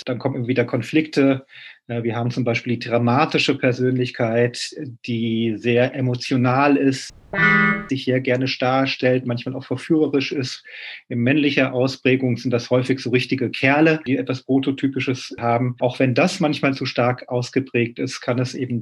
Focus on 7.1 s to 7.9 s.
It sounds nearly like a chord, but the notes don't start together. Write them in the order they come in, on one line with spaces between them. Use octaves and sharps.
G3 E3 G#3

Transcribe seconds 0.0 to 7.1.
dann kommen wieder Konflikte wir haben zum Beispiel die dramatische Persönlichkeit, die sehr emotional ist,